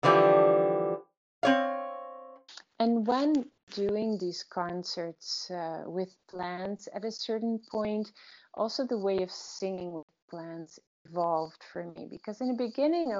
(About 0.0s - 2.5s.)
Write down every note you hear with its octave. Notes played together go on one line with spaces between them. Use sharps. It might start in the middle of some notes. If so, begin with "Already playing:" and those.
D3 E3 F3 G3 D4 G4
C4 C#5 F5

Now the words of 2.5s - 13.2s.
And when doing these concerts uh, with plants, at a certain point, also the way of singing with plants evolved for me because in the beginning I